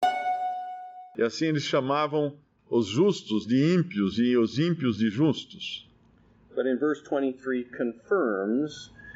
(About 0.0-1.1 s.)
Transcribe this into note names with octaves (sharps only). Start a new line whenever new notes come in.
F#5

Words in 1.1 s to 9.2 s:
e assim eles chamavam os justos de ímpios e os ímpios de justos. But in verse 23 confirms